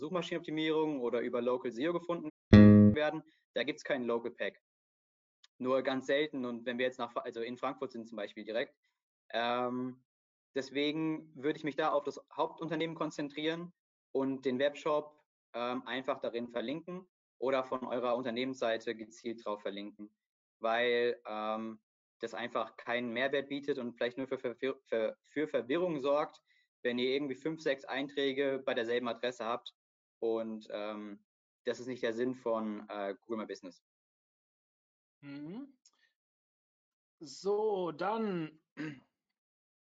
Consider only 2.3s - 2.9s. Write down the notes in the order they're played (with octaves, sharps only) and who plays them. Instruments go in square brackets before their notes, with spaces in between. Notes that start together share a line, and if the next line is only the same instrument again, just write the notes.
[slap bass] G#2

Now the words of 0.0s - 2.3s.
Suchmaschinenoptimierung oder über Local SEO gefunden